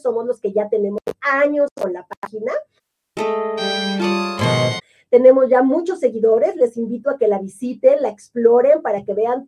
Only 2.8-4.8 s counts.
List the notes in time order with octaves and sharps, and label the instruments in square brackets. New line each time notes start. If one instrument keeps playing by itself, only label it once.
[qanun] G#3 A3 D#5
[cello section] G3 [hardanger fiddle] G5
[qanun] F4 C#5 D5 [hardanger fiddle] A5 D#6
[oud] G#2 B2 D#3 [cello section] F3 [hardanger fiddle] F#5 C6